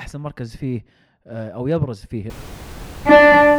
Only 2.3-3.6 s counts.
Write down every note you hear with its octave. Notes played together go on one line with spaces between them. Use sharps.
D4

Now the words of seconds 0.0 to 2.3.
أحسن مركز فيه آه أو يبرز فيه